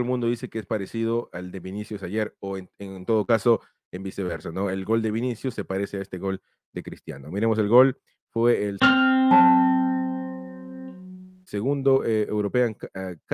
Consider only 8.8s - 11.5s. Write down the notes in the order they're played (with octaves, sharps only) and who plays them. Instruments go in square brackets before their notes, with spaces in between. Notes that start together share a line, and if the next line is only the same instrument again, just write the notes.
[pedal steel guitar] C4 F6
[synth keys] F#3 [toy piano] A5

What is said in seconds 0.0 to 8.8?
el mundo dice que es parecido al de Vinicius ayer, o en, todo caso, en viceversa, ¿no? El gol de Vinicius se parece a este gol de Cristiano. Miremos el gol fue el